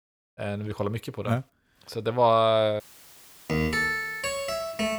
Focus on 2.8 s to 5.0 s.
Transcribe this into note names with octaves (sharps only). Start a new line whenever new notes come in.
D#2
A4
C#5
E5
A3